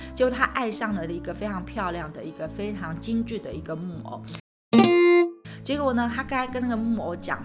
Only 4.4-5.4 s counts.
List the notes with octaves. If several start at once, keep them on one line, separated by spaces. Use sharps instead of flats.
A#3
G4
F4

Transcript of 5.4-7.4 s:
结果呢，他该跟那个木偶讲。